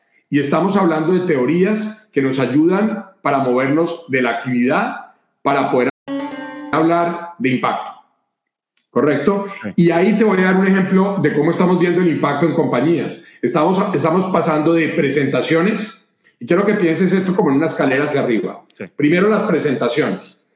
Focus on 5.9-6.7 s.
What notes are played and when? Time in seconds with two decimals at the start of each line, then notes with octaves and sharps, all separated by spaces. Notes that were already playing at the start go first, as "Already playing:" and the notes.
6.08 C#4
6.19 D4
6.31 C4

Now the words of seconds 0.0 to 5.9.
y estamos hablando de teorías que nos ayudan para movernos de la actividad para poder